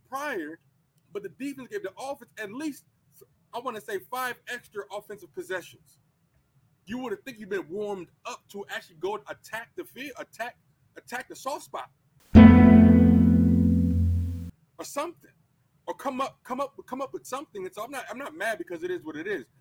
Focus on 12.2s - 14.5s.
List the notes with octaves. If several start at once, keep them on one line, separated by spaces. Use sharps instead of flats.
F2 A3 B3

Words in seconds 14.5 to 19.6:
or something. Or come up, come up, come up with something. And so I'm not, I'm not mad because it is what it is.